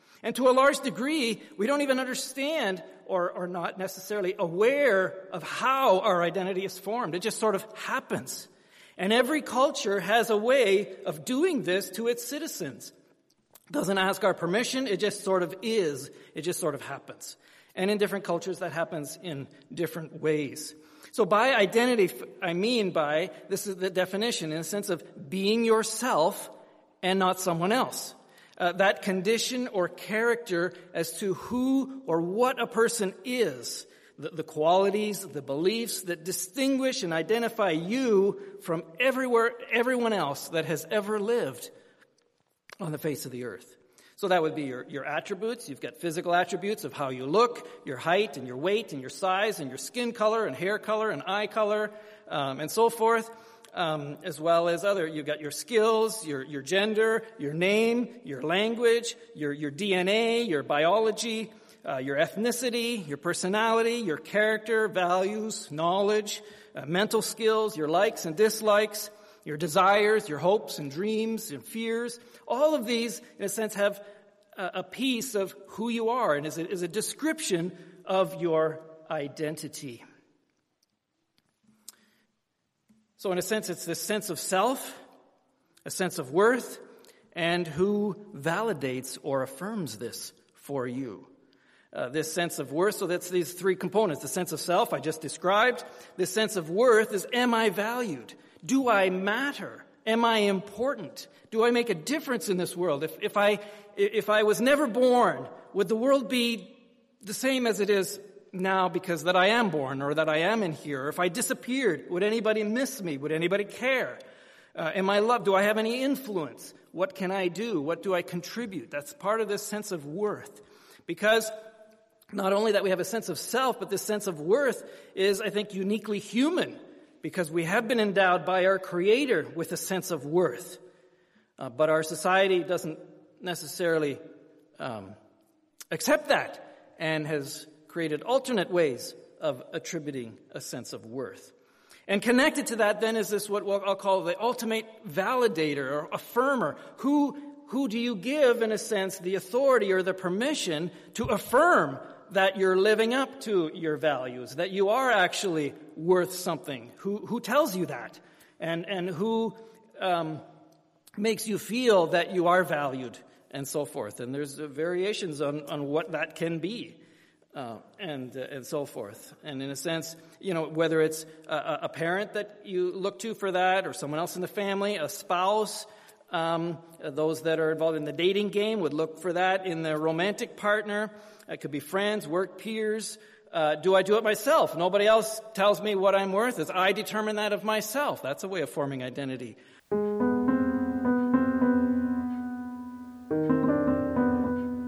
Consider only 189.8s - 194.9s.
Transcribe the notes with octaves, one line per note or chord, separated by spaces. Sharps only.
G#3
B3
C4
B3
C4
B3
D#3
C4
C4
D4
C4
B3
B3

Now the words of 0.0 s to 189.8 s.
And to a large degree, we don't even understand or are not necessarily aware of how our identity is formed. It just sort of happens. And every culture has a way of doing this to its citizens. Doesn't ask our permission, it just sort of is. It just sort of happens. And in different cultures, that happens in different ways. So by identity, I mean by, this is the definition, in the sense of being yourself and not someone else uh, that condition or character as to who or what a person is. The, the qualities, the beliefs that distinguish and identify you from everywhere, everyone else that has ever lived on the face of the earth. So that would be your, your attributes. You've got physical attributes of how you look, your height and your weight and your size and your skin color and hair color and eye color um, and so forth. um, as well as other. You've got your skills, your, your gender, your name, your language, your, your DNA, your biology, uh, your ethnicity, your personality, your character, values, knowledge, uh, mental skills, your likes and dislikes, your desires, your hopes and dreams and fears. All of these, in a sense, have a, a piece of who you are and is a, is a description of your identity. So in a sense, it's this sense of self, a sense of worth, and who validates or affirms this for you. Uh, this sense of worth, so that's these three components. The sense of self I just described. This sense of worth is, am I valued? Do I matter? Am I important? Do I make a difference in this world? If, if I, if I was never born, would the world be the same as it is now because that I am born or that I am in here? Or if I disappeared, would anybody miss me? Would anybody care? Uh, am I loved? Do I have any influence? What can I do? What do I contribute? That's part of this sense of worth. Because not only that we have a sense of self, but this sense of worth is, I think, uniquely human because we have been endowed by our Creator with a sense of worth. Uh, but our society doesn't necessarily um, accept that and has created alternate ways of attributing a sense of worth. And connected to that then is this what I'll call the ultimate validator or affirmer. Who, who do you give in a sense the authority or the permission to affirm that you're living up to your values, that you are actually worth something? Who, who tells you that? And, and who, um, makes you feel that you are valued and so forth. And there's variations on, on what that can be uh, and uh, and so forth. And in a sense, you know, whether it's a, a, parent that you look to for that, or someone else in the family, a spouse, um, those that are involved in the dating game would look for that in their romantic partner. It could be friends, work peers. Uh, do I do it myself? Nobody else tells me what I'm worth. As I determine that of myself. That's a way of forming identity.